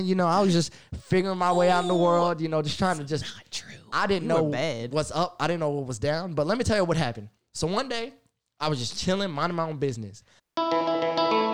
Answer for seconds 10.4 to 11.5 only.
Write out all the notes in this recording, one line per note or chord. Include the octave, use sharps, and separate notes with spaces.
E4
E3
E4
E3
E4
A3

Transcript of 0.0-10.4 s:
You know, I was just figuring my way out in the world. You know, just trying to just True. I didn't You know were bad. what's up. I didn't know what was down. But let me tell you what happened. So one day, I was just chilling, minding my own business.